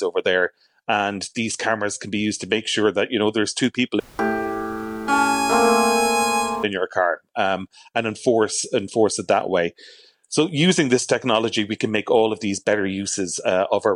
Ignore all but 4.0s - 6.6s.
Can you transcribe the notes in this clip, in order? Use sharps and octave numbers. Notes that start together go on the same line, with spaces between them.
A2 G4
C#4 G#5 A5
A3 A#3 C4